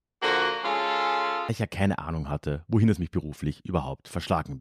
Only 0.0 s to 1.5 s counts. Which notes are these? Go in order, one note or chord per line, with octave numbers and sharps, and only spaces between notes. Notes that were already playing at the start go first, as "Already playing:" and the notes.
D3 F3 A#3 F#4
G#3 C#4 F4 G#4 A4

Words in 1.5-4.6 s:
ich ja keine Ahnung hatte, wohin es mich beruflich überhaupt verschlagen